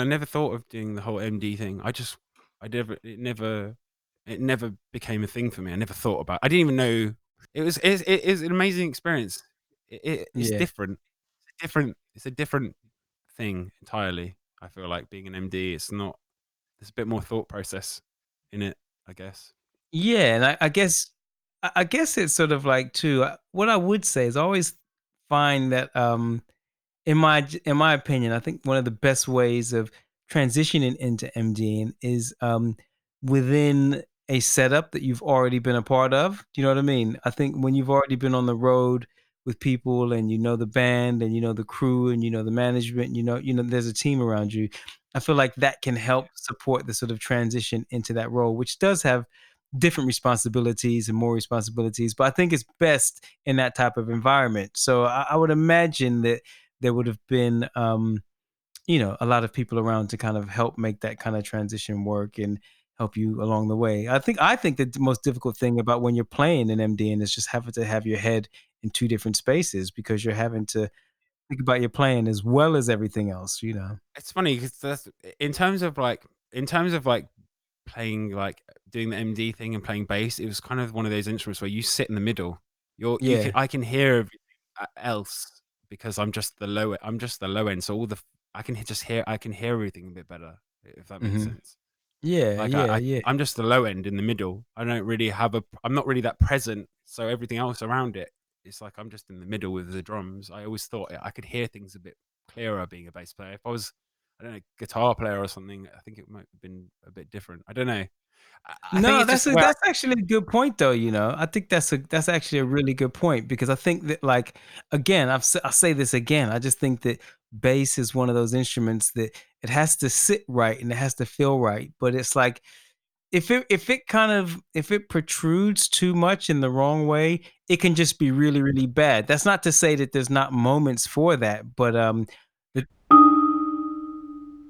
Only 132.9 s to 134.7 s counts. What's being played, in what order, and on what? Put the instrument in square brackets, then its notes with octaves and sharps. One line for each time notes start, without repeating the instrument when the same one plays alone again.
[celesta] D4 D#4 D#6 E6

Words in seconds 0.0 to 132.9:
I never thought of doing the whole MD thing. I just, I never, it never, it never became a thing for me. I never thought about. I didn't even know it was. It, it is an amazing experience. It, it, it's Yeah. different. It's different. It's a different thing entirely. I feel like being an MD. It's not. There's a bit more thought process in it. I guess. Yeah, and I, I guess I guess it's sort of like too. What I would say is I always find that, um, in my in my opinion, I think one of the best ways of transitioning into MDing is um, within a setup that you've already been a part of. Do you know what I mean? I think when you've already been on the road with people and you know the band and you know the crew and you know the management, you know you know there's a team around you. I feel like that can help support the sort of transition into that role, which does have different responsibilities and more responsibilities. But I think it's best in that type of environment. So I, I would imagine that there would have been, um, you know, a lot of people around to kind of help make that kind of transition work and help you along the way. I think I think the most difficult thing about when you're playing an MDing is just having to have your head in two different spaces because you're having to think about your playing as well as everything else. You know. it's funny because that's in terms of like in terms of like playing like doing the MD thing and playing bass. It was kind of one of those instruments where you sit in the middle. You're, you Yeah. can, I can hear everything uh, else because I'm just the low. I'm just the low end. So all the I can just hear. I can hear everything a bit better if that makes Mhm. sense. Yeah, Like yeah, I, I, yeah. I'm just the low end in the middle. I don't really have a. I'm not really that present. So everything else around it, it's like I'm just in the middle with the drums. I always thought I could hear things a bit clearer being a bass player. If I was, I don't know, guitar player or something, I think it might have been a bit different. I don't know. I, I no, that's a, where- that's actually a good point, though. You know, I think that's a that's actually a really good point because I think that, like, again, I've I'll say this again. I just think that bass is one of those instruments that it has to sit right and it has to feel right. But it's like if it if it kind of if it protrudes too much in the wrong way, it can just be really really bad. That's not to say that there's not moments for that, but um,